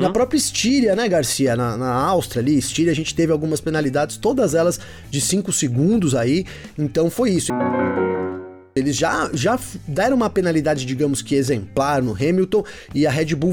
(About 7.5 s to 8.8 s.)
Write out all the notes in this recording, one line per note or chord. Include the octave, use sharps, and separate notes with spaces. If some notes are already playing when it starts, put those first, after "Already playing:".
Already playing: B2
F#2 C#5
C5
F#2
B4
F#3 A#4
F#2